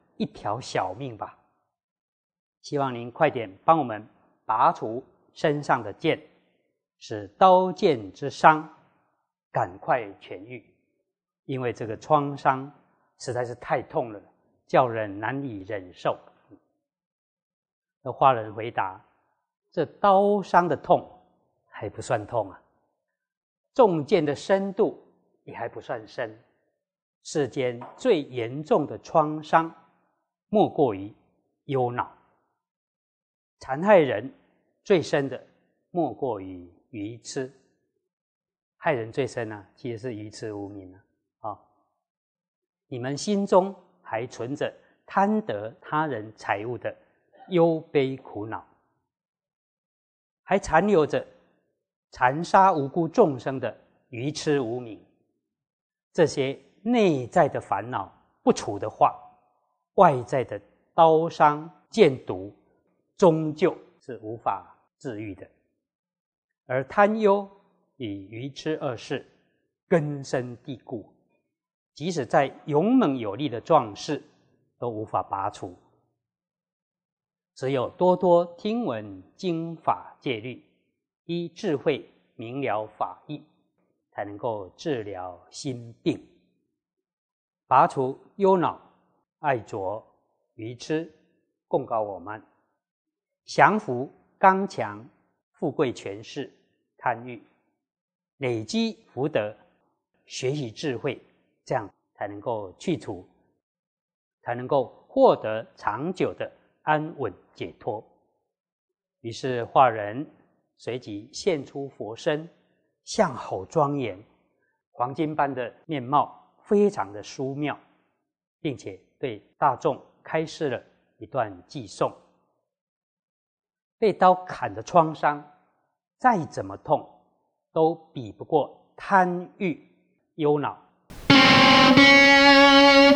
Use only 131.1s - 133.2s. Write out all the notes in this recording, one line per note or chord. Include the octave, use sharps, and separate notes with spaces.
C4 C#4
C#4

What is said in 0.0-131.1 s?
一条小命吧。希望您快点帮我们拔除身上的剑，使刀剑之伤赶快痊愈，因为这个创伤实在是太痛了，叫人难以忍受。那花人回答：“这刀伤的痛还不算痛啊，中箭的深度也还不算深。世间最严重的创伤，莫过于忧恼。残害人最深的，莫过于愚痴。害人最深呢，其实是愚痴无明啊！啊，你们心中还存着贪得他人财物的。”忧悲苦恼，还残留着残杀无辜众生的愚痴无明，这些内在的烦恼不除的话，外在的刀伤剑毒终究是无法治愈的。而贪忧与愚痴二事根深蒂固，即使在勇猛有力的壮士都无法拔除。只有多多听闻经法戒律，依智慧明了法义，才能够治疗心病，拔除忧恼、爱着、愚痴，供告我们，降服刚强、富贵、权势、贪欲，累积福德，学习智慧，这样才能够去除，才能够获得长久的。安稳解脱，于是化人随即现出佛身，相好庄严，黄金般的面貌，非常的殊妙，并且对大众开示了一段偈颂：被刀砍的创伤，再怎么痛，都比不过贪欲、忧恼